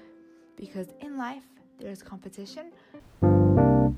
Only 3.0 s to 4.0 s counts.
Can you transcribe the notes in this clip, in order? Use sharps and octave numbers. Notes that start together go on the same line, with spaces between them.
G1 G2 F3
C2 C3 A#3 D4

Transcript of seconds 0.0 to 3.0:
Because in life, there's competition.